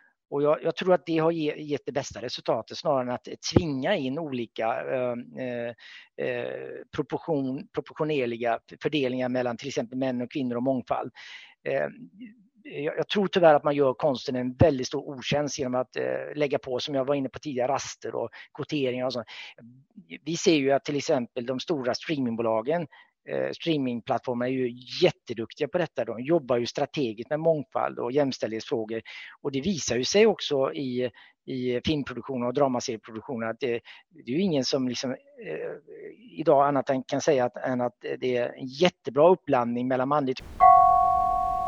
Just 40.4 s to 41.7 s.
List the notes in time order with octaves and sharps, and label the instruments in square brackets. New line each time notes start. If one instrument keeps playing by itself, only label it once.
[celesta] F5 F#5 C#6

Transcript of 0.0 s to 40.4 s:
Och jag, jag, tror att det har gett det bästa resultatet snarare än att tvinga in olika ehm, eh, eh, proportion, proportionerliga fördelningar mellan till exempel män och kvinnor och mångfald. Eh, jag tror tyvärr att man gör konsten en väldigt stor otjänst genom att eh, lägga på, som jag var inne på tidigare, raster och kvoteringar och sånt. Vi ser ju att till exempel de stora streamingbolagen Eh, streamingplattformarna är ju jätteduktiga på detta. De jobbar ju strategiskt med mångfald och jämställdhetsfrågor och det visar ju sig också i, i filmproduktion och dramaserieproduktion att det, det är ju ingen som liksom, eh, idag annat än kan säga att, än att det är en jättebra uppblandning mellan manligt